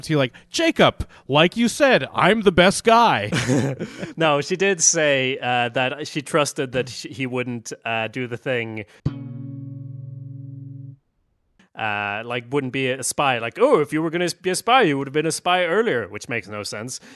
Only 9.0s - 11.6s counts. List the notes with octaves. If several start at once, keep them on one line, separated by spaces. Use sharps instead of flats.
A#2 C#3 C#4